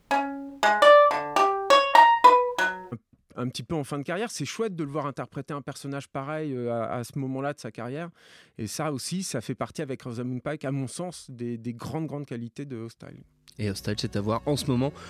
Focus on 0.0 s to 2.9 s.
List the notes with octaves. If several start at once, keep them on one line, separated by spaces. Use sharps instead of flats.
C#4
G#3
D5
D3
G4
C#5
A#5
B4
F#3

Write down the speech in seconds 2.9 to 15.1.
un petit peu en fin de carrière. C'est chouette de le voir interpréter un personnage pareil euh, à, ce moment-là de sa carrière. Et ça aussi, ça fait partie avec Rosamund Pike, à mon sens, des, grandes, grandes qualités de Hostile. Et Hostile, c'est à voir en ce moment